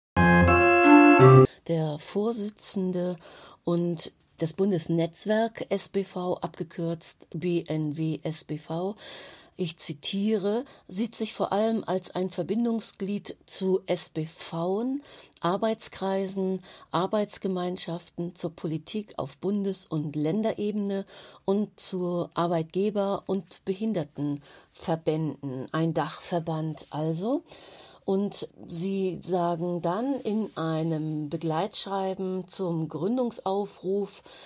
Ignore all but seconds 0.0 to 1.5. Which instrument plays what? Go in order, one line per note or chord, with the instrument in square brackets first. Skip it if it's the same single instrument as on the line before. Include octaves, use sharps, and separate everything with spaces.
[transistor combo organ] F2 C5 G#5
F4 C#5 E6
[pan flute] D4
[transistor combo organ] C3 [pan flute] G4